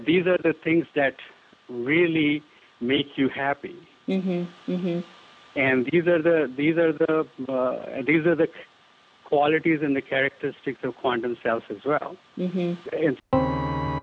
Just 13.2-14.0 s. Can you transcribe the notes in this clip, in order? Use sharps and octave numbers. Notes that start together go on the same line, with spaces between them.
D#2 C#3 C4 B5